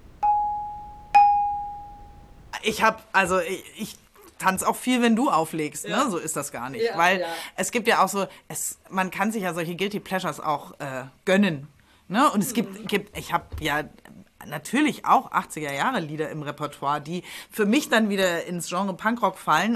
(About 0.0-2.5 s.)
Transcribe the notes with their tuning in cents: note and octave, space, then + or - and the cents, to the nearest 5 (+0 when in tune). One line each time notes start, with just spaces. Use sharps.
G#5 +5
G#5 -25